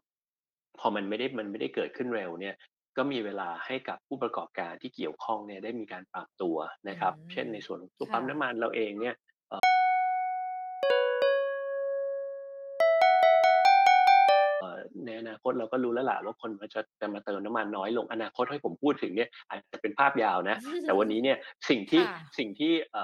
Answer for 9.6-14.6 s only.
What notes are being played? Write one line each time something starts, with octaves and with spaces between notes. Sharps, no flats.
F#5
C#5
B4
C#5
E5
F#5
E5
F#5
G5
F#5
G5
D5